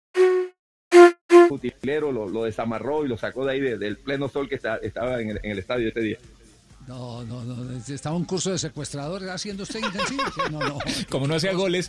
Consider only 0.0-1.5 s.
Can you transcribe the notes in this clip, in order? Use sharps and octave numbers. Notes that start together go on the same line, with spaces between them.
F#4
F4
F4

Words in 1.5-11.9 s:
utileros, lo, lo desamarró y lo sacó de ahí de- del pleno sol que está- estaba en el, en el estadio ese día. No, no, no. Estaba un curso de secuestrador haciendo usted intensivo. No, no. Como no hacía goles.